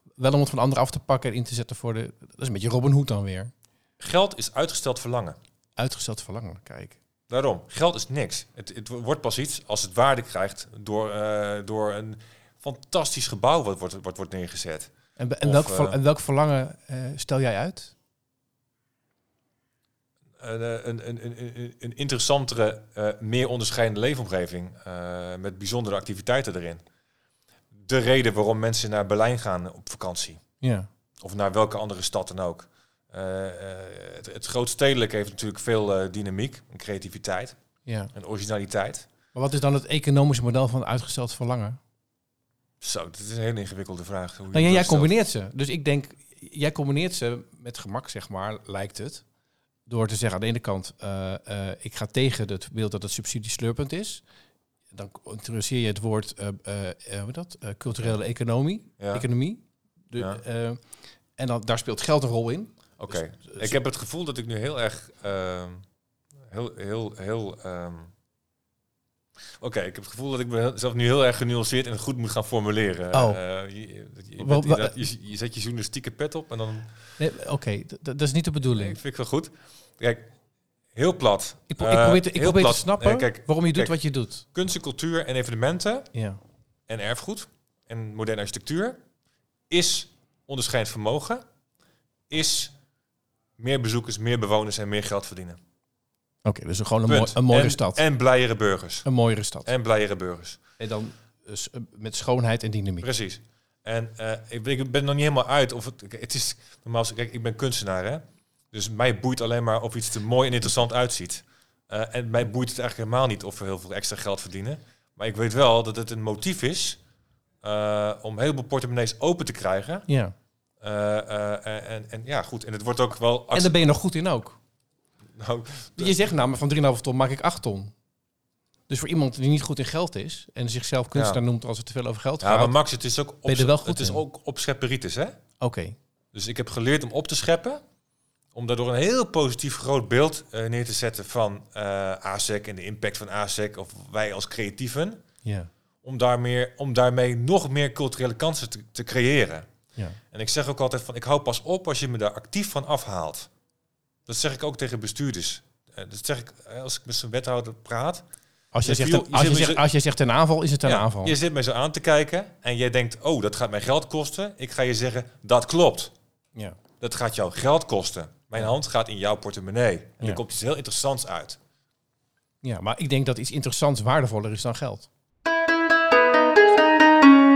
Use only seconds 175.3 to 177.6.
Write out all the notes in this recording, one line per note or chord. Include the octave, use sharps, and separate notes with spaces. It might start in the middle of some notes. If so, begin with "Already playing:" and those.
E4
E4
E4
B3
D#4
G#4
D#4
D#4
C#4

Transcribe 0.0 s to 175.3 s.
Wel om het van anderen af te pakken en in te zetten voor de... Dat is een beetje Robin Hood dan weer. Geld is uitgesteld verlangen. Uitgesteld verlangen, kijk. Daarom, geld is niks. Het, het wordt pas iets als het waarde krijgt door, eh, door een fantastisch gebouw wat wordt, wordt, wordt neergezet. En, en, Of, welk, eh, en welk verlangen eh, stel jij uit? Een, eh, een, een, een, een- interessantere, meer onderscheidende leefomgeving met bijzondere activiteiten erin. De reden waarom mensen naar Berlijn gaan op vakantie. Ja. Of naar welke andere stad dan ook. Het, het grootstedelijk heeft natuurlijk veel dynamiek en creativiteit ja. en originaliteit. Maar wat is dan het economische model van uitgesteld verlangen? Zo, dat is een hele ingewikkelde vraag. hoe Nou, ja, jij combineert ze. Dus ik denk, jij combineert ze met gemak, zeg maar, lijkt het. Door te zeggen aan de ene kant, eh, eh, ik ga tegen het beeld dat het subsidie slurpend is. Dan introduceer je het woord heet dat? Culturele economie. Ja. economie. De, Ja. en dan, daar speelt geld een rol in. Oké, Dus- ik heb het gevoel dat ik nu heel erg, ehm, heel, heel, heel. Oké, ik heb het gevoel dat ik mezelf nu heel erg genuanceerd en goed moet gaan formuleren. Oh. Eh, je, je, je, bent je, je zet je journalistieke pet op en dan Nee, Oké, dat is niet de nee, bedoeling. vind ik wel goed. Kijk, heel plat. Ik, pro- Eh, ik probeer, te, ik heel probeer te snappen Nee, kijk, waarom je doet kijk. wat je doet. kunst en cultuur en evenementen Ja. en erfgoed en moderne architectuur is onderscheidend vermogen, is meer bezoekers, meer bewoners en meer geld verdienen. Oké, dus gewoon een, mooi, een mooiere en, stad. En blijere burgers. een mooiere stad. En blijere burgers. En dan dus, eh, met schoonheid en dynamiek. Precies. En eh, ik, ben- ik ben nog niet helemaal uit of het. Het is normaal. Kijk, ik ben kunstenaar, hè. Dus mij boeit alleen maar of iets er mooi en interessant uitziet. Eh, en mij boeit het eigenlijk helemaal niet of we heel veel extra geld verdienen. Maar ik weet wel dat het een motief is om heel veel portemonnees open te krijgen. Ja. En, en ja, goed. En het wordt ook wel. En daar ben je nog goed in ook. Nou, Je zegt nou, maar van 3,5 ton maak ik 8 ton. Dus voor iemand die niet goed in geld is en zichzelf kunstenaar Ja. noemt als het te veel over geld ja, gaat. maar Oké. Max, het is ook er wel goed het is ook opschepperitis, hè? Dus ik heb geleerd om op te scheppen. Om daardoor een heel positief groot beeld eh, neer te zetten van eh ASEC en de impact van ASEC of wij als creatieven. Ja. Om, daar meer, om daarmee nog meer culturele kansen te, te creëren. Ja. En ik zeg ook altijd van ik hou pas op als je me daar actief van afhaalt. Dat zeg ik ook tegen bestuurders. Eh, dat zeg ik eh, als ik met zo'n wethouder praat. Als je, zegt, als, je zegt, zo- als je zegt ten aanval, is het Ja, aanval. Je zit mij zo aan te kijken en jij denkt, oh, dat gaat mij geld kosten. Ik ga je zeggen, dat klopt. Ja. Dat gaat jou geld kosten. Mijn hand gaat in jouw portemonnee. En Ja. er komt iets heel interessants uit. Ja, maar ik denk dat iets interessants waardevoller is dan geld.